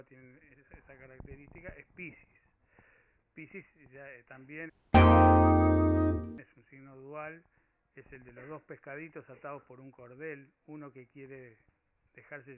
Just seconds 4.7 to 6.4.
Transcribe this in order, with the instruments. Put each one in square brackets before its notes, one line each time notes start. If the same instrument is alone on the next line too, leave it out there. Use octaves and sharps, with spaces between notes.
[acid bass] F2 [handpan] A#3 [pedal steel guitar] D#4 [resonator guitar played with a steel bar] G4 C5 G5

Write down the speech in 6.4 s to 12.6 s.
es un signo dual, es el de los dos pescaditos atados por un cordel, uno que quiere dejarse